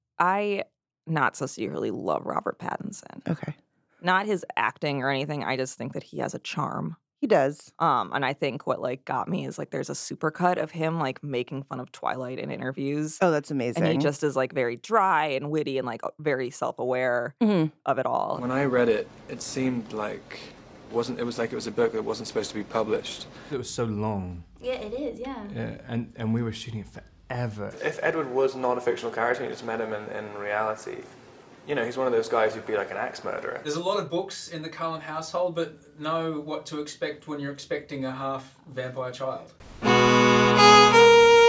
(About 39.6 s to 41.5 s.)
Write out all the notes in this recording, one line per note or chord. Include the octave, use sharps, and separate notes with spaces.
B2 G#3 B3 F#4
G#4
A#4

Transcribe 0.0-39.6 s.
I not so secretly love Robert Pattinson. Okay. Not his acting or anything. I just think that he has a charm. He does. Um, and I think what like got me is like there's a supercut of him like making fun of Twilight in interviews. Oh, that's amazing. and he just is like very dry and witty and like very self-aware Mhm. of it all. When I read it, it seemed like it wasn't it was like it was a book that wasn't supposed to be published. It was so long, Yeah, it is, yeah. yeah, and, and we were shooting it forever. If Edward was not a fictional character, and you just met him in, in reality, you know, he's one of those guys who'd be like an axe murderer. There's a lot of books in the Cullen household, but know what to expect when you're expecting a half vampire child.